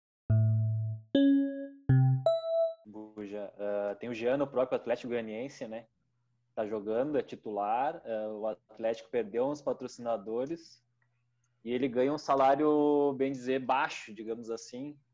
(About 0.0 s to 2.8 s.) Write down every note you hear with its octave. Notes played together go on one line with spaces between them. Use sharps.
A2
C#4
C3
E5